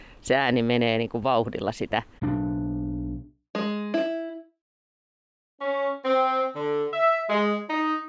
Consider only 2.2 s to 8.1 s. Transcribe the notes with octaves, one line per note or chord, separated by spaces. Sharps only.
B1 D4
G#3
E4
C#4
C4
D3
E5
G#3
D#4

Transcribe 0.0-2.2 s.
se ääni menee niin kuin vauhdilla sitä